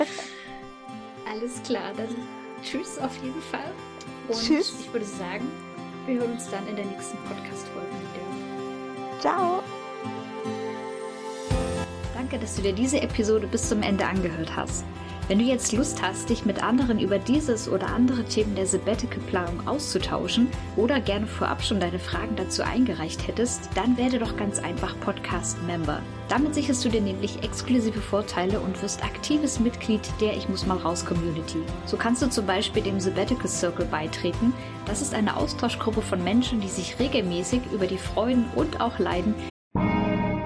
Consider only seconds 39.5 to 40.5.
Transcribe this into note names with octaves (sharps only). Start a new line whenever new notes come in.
D1 B1 D3 G#3 D#4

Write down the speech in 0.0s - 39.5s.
Alles klar, dann tschüss auf jeden Fall. Und tschüss. ich würde sagen, wir hören uns dann in der nächsten Podcast-Folge wieder. Ciao. Danke, dass du dir diese Episode bis zum Ende angehört hast. Wenn du jetzt Lust hast, dich mit anderen über dieses oder andere Themen der Sabbatical-Planung auszutauschen oder gerne vorab schon deine Fragen dazu eingereicht hättest, dann werde doch ganz einfach Podcast-Member. Damit sicherst du dir nämlich exklusive Vorteile und wirst aktives Mitglied der Ich muss mal raus Community. So kannst du zum Beispiel dem Sabbatical Circle beitreten. Das ist eine Austauschgruppe von Menschen, die sich regelmäßig über die Freuden und auch Leiden